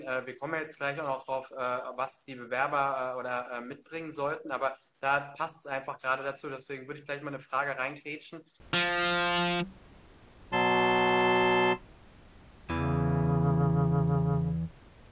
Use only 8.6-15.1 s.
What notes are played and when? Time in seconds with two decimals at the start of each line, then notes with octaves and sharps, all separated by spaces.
8.74 F3
10.52 B2 F#3 A5 C6
12.70 E2 C#3 E3